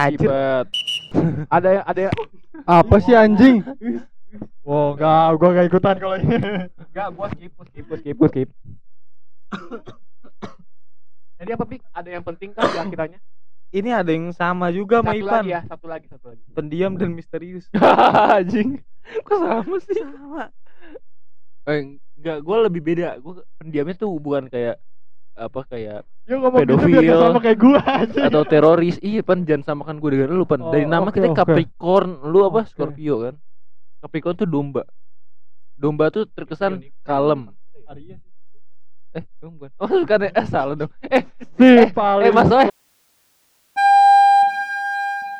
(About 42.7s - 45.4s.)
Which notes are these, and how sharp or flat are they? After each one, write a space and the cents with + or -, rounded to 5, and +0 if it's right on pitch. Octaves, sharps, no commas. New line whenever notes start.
G5 +35
G5 +40